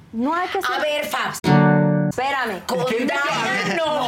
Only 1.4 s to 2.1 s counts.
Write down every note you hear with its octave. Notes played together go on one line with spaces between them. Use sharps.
D3 F#3 A#3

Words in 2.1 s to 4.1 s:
Espérame. Con Dana no.